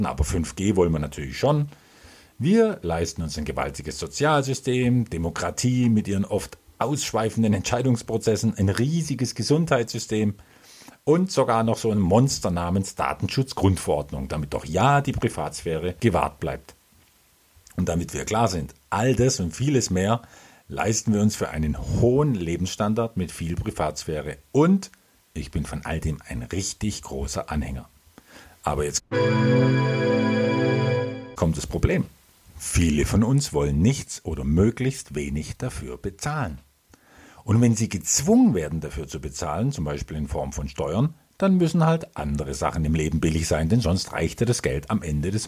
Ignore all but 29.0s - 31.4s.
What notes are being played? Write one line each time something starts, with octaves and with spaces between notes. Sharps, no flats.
A2 C3 B4 G#6 D7